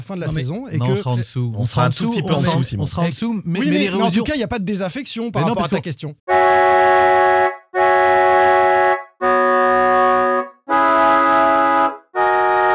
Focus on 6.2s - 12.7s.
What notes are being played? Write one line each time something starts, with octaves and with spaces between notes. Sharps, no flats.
F#4 C#5 E5 G#5
F#4 C#5 E5 G#5
B3 F#4 C#5
C#4 E4 G#4 B4 E5
F#4 A#4 D#5 G#5